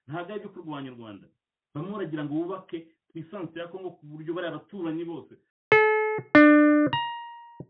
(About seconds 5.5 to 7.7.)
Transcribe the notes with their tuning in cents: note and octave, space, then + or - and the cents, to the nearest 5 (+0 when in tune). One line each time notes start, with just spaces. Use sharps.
A4 -35
D4 +25
A#5 +15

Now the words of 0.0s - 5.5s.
Ntabwo ari ibyo kurwanya u rwanda. Barimo baragira ngo wubake puissance ya kongo ku buryo bari abaturanyi bose.